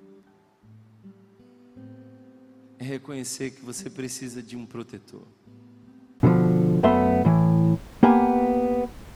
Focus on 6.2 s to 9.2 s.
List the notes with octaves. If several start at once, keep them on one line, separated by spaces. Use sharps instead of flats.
B2 D3 D#3 F3
F#2 A3 B3 E5 C6
A2 E3
A#3 B3 G4 B4 G#5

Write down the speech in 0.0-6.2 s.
É reconhecer que você precisa de um protetor.